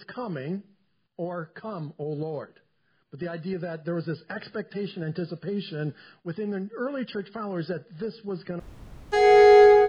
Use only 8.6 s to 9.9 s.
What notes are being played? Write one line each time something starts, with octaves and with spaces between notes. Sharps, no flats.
G#4 A#4 F#5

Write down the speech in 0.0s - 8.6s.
coming or come, O Lord. But the idea that there was this expectation, anticipation within the early church followers that this was going